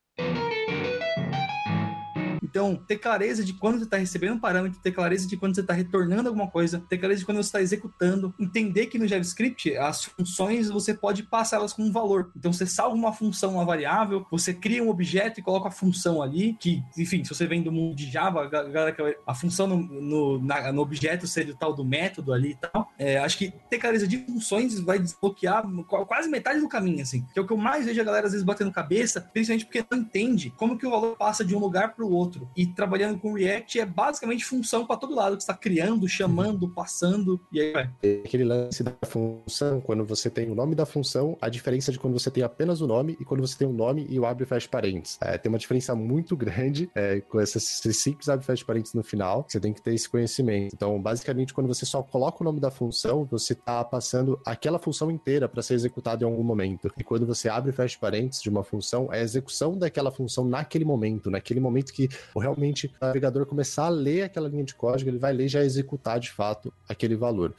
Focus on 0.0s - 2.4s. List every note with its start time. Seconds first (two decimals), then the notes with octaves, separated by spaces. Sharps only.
0.19 E2 C#3 F3 B4
0.35 A#4
0.51 A4
0.68 F#2 D3 F#3 A#4
0.84 B4
1.01 E5
1.17 F2 C#3
1.33 G5
1.49 G#5
1.66 G#2 E3
2.16 D#3 F#3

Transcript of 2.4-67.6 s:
Então, ter clareza de quando você está recebendo um parâmetro, ter clareza de quando você está retornando alguma coisa, ter clareza de quando você está executando, entender que no JavaScript as funções você pode passar elas com um valor. Então, você salva uma função, uma variável, você cria um objeto e coloca a função ali, que, enfim, se você vem do mundo de Java, a, a função no, no, na, no objeto seria o tal do método ali e tal. É, acho que ter clareza de funções vai desbloquear quase metade do caminho, assim. Que é o que eu mais vejo a galera às vezes batendo cabeça, principalmente porque não entende como que o valor passa de um lugar para o outro. E trabalhando com React é basicamente função para todo lado, que está criando, chamando, passando, e aí vai. Aquele lance da função, quando você tem o nome da função, a diferença de quando você tem apenas o nome e quando você tem o nome e o abre e fecha parênteses. É, tem uma diferença muito grande é, com esses simples abre e fecha parênteses no final, você tem que ter esse conhecimento. Então, basicamente, quando você só coloca o nome da função, você está passando aquela função inteira para ser executada em algum momento. E quando você abre e fecha parênteses de uma função, é a execução daquela função naquele momento, naquele momento que realmente o navegador começar a ler aquela linha de código, ele vai ler e já executar de fato aquele valor.